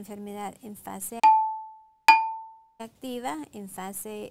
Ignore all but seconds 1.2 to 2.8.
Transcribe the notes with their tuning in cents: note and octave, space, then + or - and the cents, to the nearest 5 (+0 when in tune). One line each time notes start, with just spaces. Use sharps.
A5 -10
A5 +20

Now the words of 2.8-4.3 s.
activa, en fase